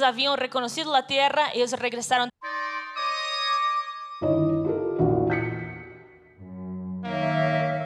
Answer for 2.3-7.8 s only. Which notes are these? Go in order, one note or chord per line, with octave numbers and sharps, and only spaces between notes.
D#4 D5 C6
C#5 D#5 D6 D#6
D6
G1 D#3 E4 C#5 D#5
F4 G4 A4 A#4
A#1 E2 F#4
G6 B6 C#7
F#2
D#3 A#3 C#5 E5